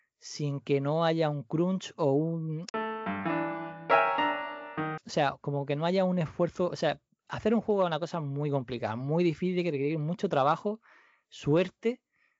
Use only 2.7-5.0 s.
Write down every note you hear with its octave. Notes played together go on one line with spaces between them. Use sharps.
A3
G2
E3 D4
A#4 C#5 E5 G5 G#5
D4 A#5
D#3